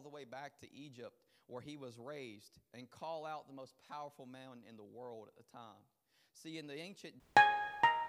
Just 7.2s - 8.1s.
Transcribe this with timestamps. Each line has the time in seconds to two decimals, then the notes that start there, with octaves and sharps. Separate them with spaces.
7.37 G#5
7.83 A#5